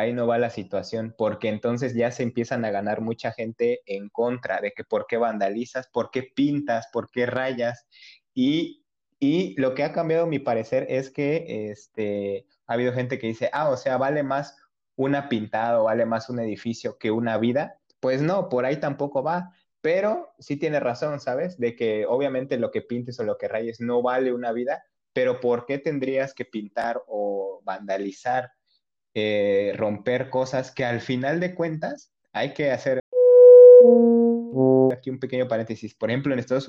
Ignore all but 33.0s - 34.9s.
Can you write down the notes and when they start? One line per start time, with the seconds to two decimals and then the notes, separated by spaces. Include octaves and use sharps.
33.16 B4
33.83 A#3
34.55 C3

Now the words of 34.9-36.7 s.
aquí un pequeño paréntesis? Por ejemplo, en Estados